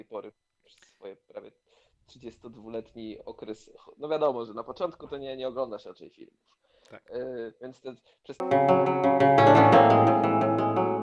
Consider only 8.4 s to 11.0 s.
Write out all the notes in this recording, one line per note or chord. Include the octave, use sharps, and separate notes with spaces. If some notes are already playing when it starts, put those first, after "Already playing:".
Already playing: F#3 C4
C#3
F#3
F#3
C#3
C#3
A2 C#4
D4
E3 B3 C#4
A2 A#3 C4
G#3
A2
E3
A2
G#3
F#3